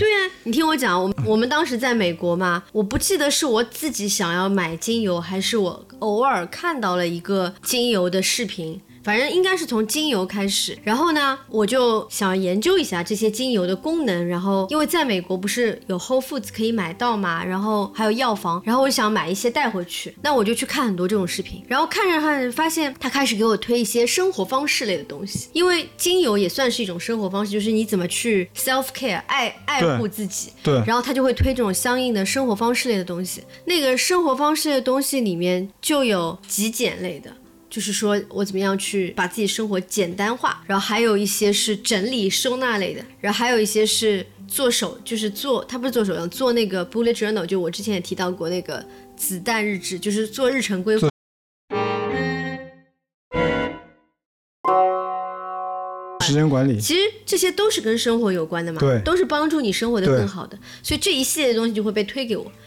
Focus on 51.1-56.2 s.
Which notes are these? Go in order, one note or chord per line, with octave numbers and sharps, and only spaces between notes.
A2 D#3 G3 G#4
E2 C4 A#6
F#1 D#2 C3 E3 A3 C#4 B4 F5
F#3 C6